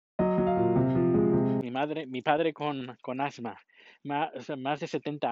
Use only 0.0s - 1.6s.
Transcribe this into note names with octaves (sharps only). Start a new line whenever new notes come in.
F#3 D#5
F#3
F5
A#2
C3
F3
G#3
C3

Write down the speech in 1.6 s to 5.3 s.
Mi madre, mi padre con, asma, más, de 70